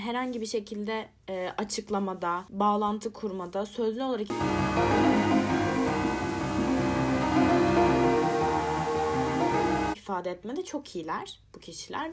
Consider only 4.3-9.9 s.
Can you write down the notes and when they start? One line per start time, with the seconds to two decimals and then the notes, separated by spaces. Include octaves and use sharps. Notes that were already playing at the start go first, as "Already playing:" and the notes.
Already playing: A#2 D#4 G#4
4.40 C2
4.58 C2
4.76 G#1 F4 A#4
4.91 G#2 D#4 G#4
5.04 C4 F4
5.13 G#2 D#4
5.31 G#2 C4 F4
5.49 G#1
5.68 D#3
5.76 C4
5.85 C2 D#4
6.04 A#2
6.22 C2
6.40 C2 D#4
6.58 A#2
6.67 C4
6.77 C2
6.95 C3
7.08 C4
7.14 C2
7.22 D#4
7.32 C2 C4 F4
7.49 C2 C4 F4
7.68 C2
7.76 F4 A#4
7.86 C3
8.04 D#3
8.22 D#3
8.41 D#2
8.59 D#3
8.77 D#3
8.95 D#2
9.13 C3
9.27 D#4
9.31 C3
9.40 F4 A#4
9.50 C2 D#4 G#4
9.68 C2